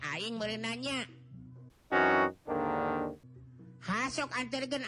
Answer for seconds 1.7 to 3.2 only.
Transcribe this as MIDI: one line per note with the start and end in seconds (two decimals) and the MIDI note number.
1.92 2.26 42
1.92 2.26 52
1.92 2.26 60
1.92 2.26 61
1.92 2.26 63
1.92 2.26 66
2.48 3.11 39
2.48 3.11 44
2.48 3.11 50
2.48 3.11 51
2.48 3.11 58
2.48 3.11 62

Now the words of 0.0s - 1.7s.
aing merenanya